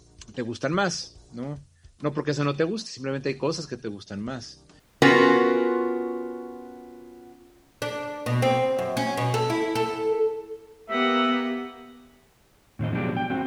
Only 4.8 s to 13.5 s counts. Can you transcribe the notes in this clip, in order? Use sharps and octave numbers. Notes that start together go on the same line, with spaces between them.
B3 C#4 F4 F#4 A#4
D4
B2
C4
F#2
C#4
B2
A4
E4
A4
A#3 B3 G4 E5 F#5
A2 D#3 C4 D#5
B2 F3 F#3 G#3 D4 G4
G5
A3 C4 F#4